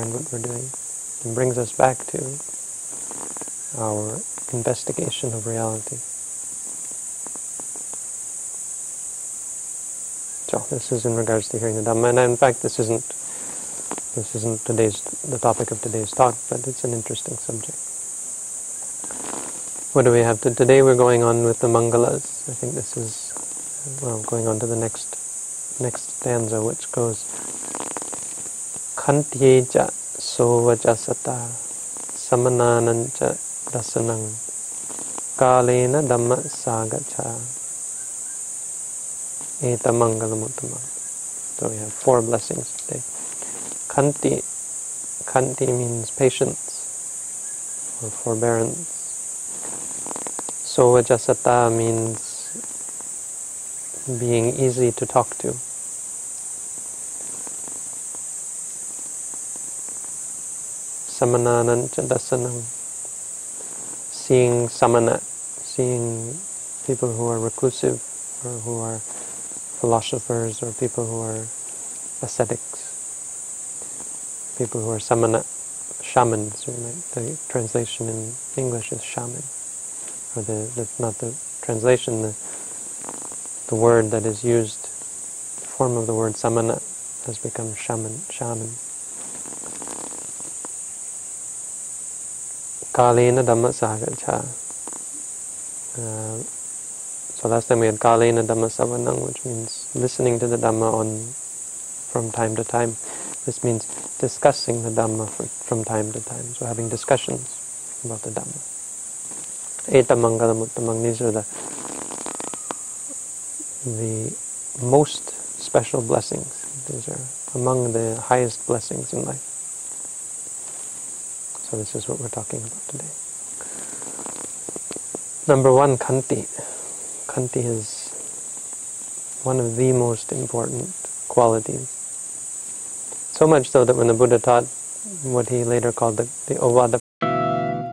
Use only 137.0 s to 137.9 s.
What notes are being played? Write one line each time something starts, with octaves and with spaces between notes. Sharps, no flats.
D2 B2 E3 E5 F5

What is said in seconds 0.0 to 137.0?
and what we're doing and brings us back to our investigation of reality. So this is in regards to hearing the Dhamma, and uh, in fact this isn't this isn't today's the topic of today's talk, but it's an interesting subject. What do we have to, today? We're going on with the Mangalas. I think this is well going on to the next next stanza, which goes Kantyeja sovajasata samananancha dasanang kalena dhamma sagacha eta mangalamuttamam. So we have four blessings today. Kanti, kanti means patience or forbearance. Sovajasata means being easy to talk to. Samananancha dasanam. Seeing samana, seeing people who are reclusive or who are philosophers or people who are ascetics, people who are samana, shamans. The translation in English is shaman, or the, the not the translation, the the word that is used, the form of the word samana, has become shaman. shaman. Kalena Dhamma. Uh, so last time we had Kalena Dhamma which means listening to the Dhamma on from time to time. This means discussing the Dhamma from time to time. So having discussions about the Dhamma. Eta Mangalam these are the the most special blessings. These are among the highest blessings in life. So this is what we're talking about today. Number one, kanti. Kanti is one of the most important qualities. So much so that when the Buddha taught what he later called the, the Ovada